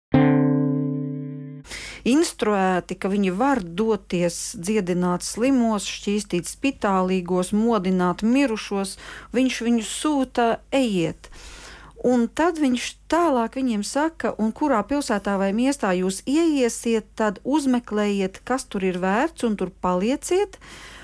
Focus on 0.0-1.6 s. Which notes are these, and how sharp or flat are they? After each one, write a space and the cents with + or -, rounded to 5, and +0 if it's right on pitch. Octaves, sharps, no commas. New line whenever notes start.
D3 +0 C4 +0